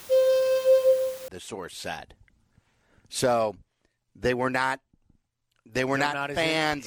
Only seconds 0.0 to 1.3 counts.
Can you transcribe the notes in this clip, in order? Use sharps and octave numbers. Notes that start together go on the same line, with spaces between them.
C5